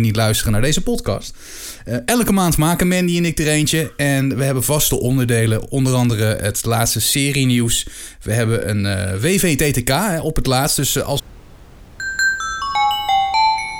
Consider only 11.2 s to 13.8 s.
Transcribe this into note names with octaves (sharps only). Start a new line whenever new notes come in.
G6
G6
E6
C#6
G#5
F#7
G5
A5
C#7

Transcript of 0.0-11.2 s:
niet luisteren naar deze podcast. Uh, elke maand maken Mandy en ik er eentje. En we hebben vaste onderdelen. Onder andere het laatste serienieuws. We hebben een uh, WVTTK op het laatst. Dus als